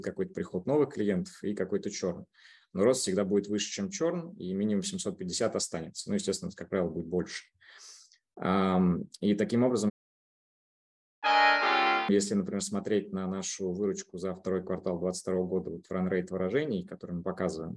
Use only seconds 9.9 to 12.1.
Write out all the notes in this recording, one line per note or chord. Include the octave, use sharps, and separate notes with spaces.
A3 D4 A#4 D#5 G#5
G#3 B3 C#4 F4 G4 A4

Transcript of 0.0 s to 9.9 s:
какой-то приход новых клиентов и какой-то черн. Но рост всегда будет выше, чем черн, и минимум 750 останется. Ну, естественно, как правило, будет больше. И таким образом,